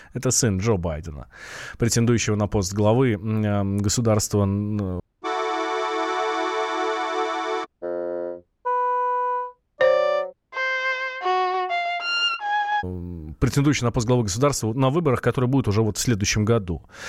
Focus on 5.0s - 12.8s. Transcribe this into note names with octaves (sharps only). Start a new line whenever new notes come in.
E4 F#4 A4 F#5 D6
F2
B4
F#3 C5 D5
C5
F#4
F5
F6
G#5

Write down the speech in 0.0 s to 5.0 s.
Это сын Джо Байдена, претендующего на пост главы государства,